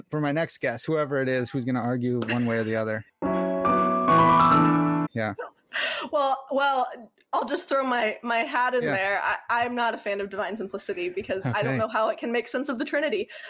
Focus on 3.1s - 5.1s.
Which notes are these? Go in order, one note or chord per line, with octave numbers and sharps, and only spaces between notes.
F#3 C#4 E4
F#3 B3 E4 D6
A2 E3 B3 E4 C#6
B5
D6
E6
E3 A3 D4 E6